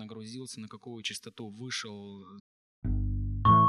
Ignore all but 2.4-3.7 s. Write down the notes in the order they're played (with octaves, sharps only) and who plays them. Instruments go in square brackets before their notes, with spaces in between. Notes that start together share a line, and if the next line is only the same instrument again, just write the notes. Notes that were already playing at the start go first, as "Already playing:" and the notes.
[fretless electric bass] G1
[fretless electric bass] A2 E3 [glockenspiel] C#6